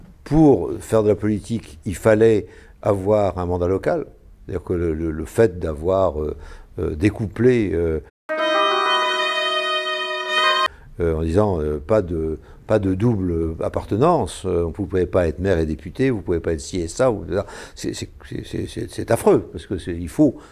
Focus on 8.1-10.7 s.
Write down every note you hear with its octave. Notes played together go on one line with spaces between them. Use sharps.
D#4
E4 D#5
G4
F#4
B4
B4
D#5
B4
C5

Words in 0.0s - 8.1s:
pour faire de la politique, il fallait avoir un mandat local. C'est-à-dire que le, fait d'avoir découplé